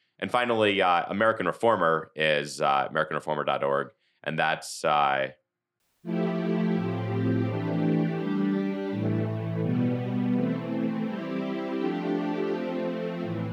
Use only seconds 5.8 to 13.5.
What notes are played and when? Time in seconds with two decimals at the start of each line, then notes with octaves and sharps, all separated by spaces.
6.03 F3 A3 E4 G4
6.75 A2 F3 C4 G4
7.47 E3 A3 D4 G4
8.19 G3 D4 G4
8.91 A2 E3 A3
9.62 B2 G3 B3
10.35 E3 A3 C4
11.06 G3 C4 E4 G4
11.78 F3 A3 D4 G4
12.49 F3 A3 C4
13.22 A2 E3